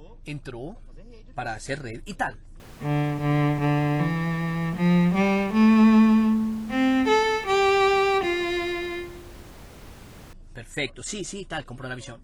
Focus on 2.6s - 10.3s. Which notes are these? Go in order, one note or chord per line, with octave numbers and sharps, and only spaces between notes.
D3
D3
D3
E3
F3
G3
A3
C4
A4
G4
F4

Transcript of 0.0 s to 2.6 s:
entró para hacer red y tal.